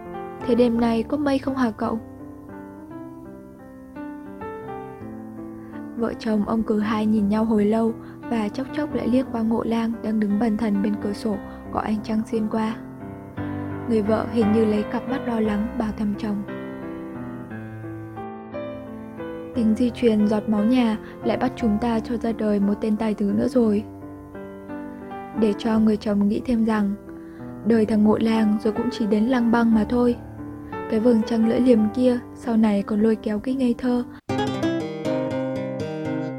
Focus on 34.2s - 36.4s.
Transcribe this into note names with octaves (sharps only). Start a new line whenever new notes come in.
C3 G4
G#4
G4
G3
E4
D#3
C3 D#4
C3
G3
D#3
C3